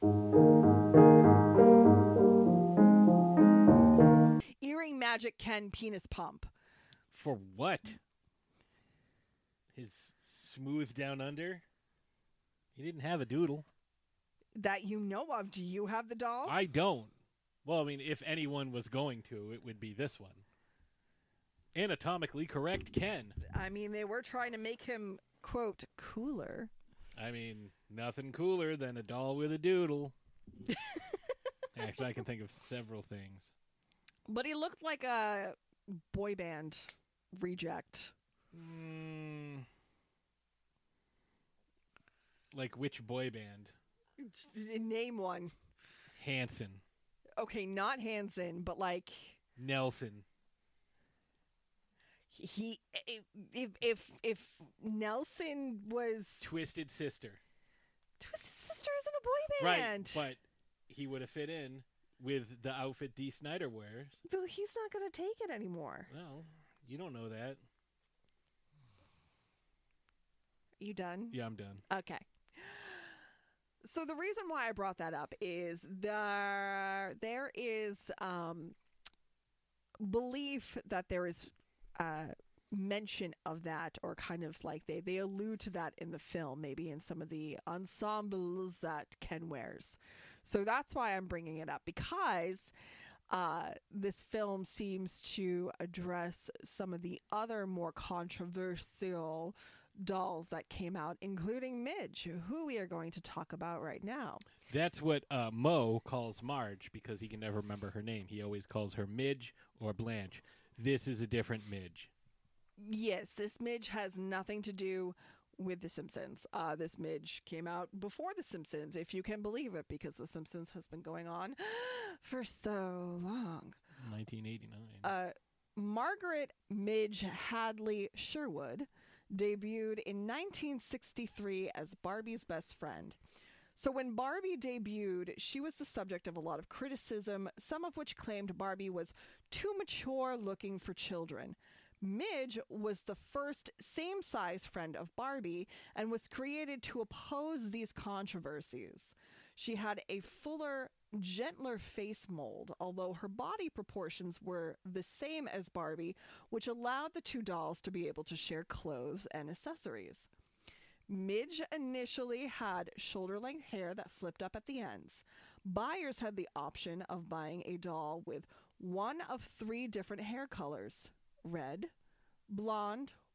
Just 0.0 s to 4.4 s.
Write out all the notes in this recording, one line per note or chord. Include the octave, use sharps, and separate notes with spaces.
G#2
D#3 A#3 D#4 G#4
G#2
D#3 A#3 D#4 G#4
G#2
G3 A#3
G#2
G3 A#3
F3
G#3 C4 D#4
F3
G#3 C4 D#4
D#2
D#3 A#3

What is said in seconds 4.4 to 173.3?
earring magic Ken penis pump. For what? His smooth down under? He didn't have a doodle. That you know of. Do you have the doll? I don't. Well, I mean, if anyone was going to, it would be this one. Anatomically correct Ken. I mean, they were trying to make him quote cooler. I mean, nothing cooler than a doll with a doodle. Actually, I can think of several things. But he looked like a boy band reject. Mm, like which boy band? Name one. Hanson. Okay, not Hanson, but like Nelson. he if if if Nelson was Twisted Sister. Twisted Sister isn't a boy band. Right, but he would have fit in with the outfit Dee Snider wears. Well, he's not going to take it anymore. Well, you don't know that. You done? Yeah, I'm done. Okay. So the reason why I brought that up is there there is um, belief that there is uh, mention of that, or kind of like they they allude to that in the film, maybe in some of the ensembles that Ken wears. So that's why I'm bringing it up because uh, this film seems to address some of the other more controversial dolls that came out, including Midge, who we are going to talk about right now. That's what uh, Moe calls Marge because he can never remember her name. He always calls her Midge or Blanche. This is a different Midge. Yes, this Midge has nothing to do with The Simpsons. Uh, this Midge came out before The Simpsons, if you can believe it, because The Simpsons has been going on for so long. 1989. Uh, Margaret Midge Hadley Sherwood debuted in 1963 as Barbie's best friend. So when Barbie debuted, she was the subject of a lot of criticism, some of which claimed Barbie was too mature looking for children. Midge was the first same size friend of Barbie and was created to oppose these controversies. She had a fuller, gentler face mold, although her body proportions were the same as Barbie, which allowed the two dolls to be able to share clothes and accessories. Midge initially had shoulder length hair that flipped up at the ends. Buyers had the option of buying a doll with one of three different hair colors red, blonde,